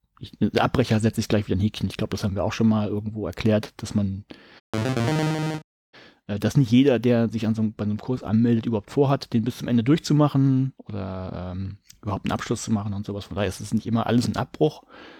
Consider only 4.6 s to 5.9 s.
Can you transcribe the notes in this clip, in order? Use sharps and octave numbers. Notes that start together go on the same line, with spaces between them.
A2
C3
A#2
D#3
D#3